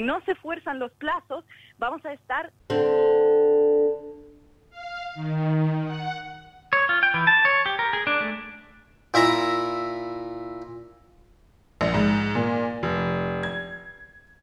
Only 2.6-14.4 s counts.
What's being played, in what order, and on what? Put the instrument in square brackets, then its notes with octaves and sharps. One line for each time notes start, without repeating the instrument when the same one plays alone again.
[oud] D3 C4
[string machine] F5
D#3
F#5
[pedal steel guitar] C#5
F4
G5
E3
A5
C#5
G4
A#4
G#4
D4
A3
[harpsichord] A#2 E4 E5 A#5
[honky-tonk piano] A#1
G#2
A#2
F1
G#6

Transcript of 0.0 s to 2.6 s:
no se fuerzan los plazos, vamos a estar